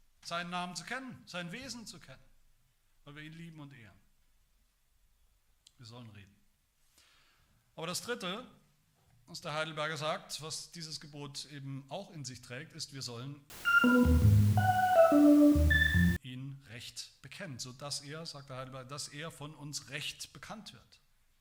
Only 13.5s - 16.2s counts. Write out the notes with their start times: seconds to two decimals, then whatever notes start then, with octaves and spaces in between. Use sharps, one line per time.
13.65 F6
13.84 B3
14.05 D#2
14.22 G#2
14.57 F#5
14.96 E5
15.12 D4
15.55 D#2
15.70 A6
15.94 F2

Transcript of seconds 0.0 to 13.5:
seinen Namen zu kennen, sein Wesen zu kennen, weil wir ihn lieben und ehren. Wir sollen reden. Aber das Dritte, was der Heidelberger sagt, was dieses Gebot eben auch in sich trägt, ist, wir sollen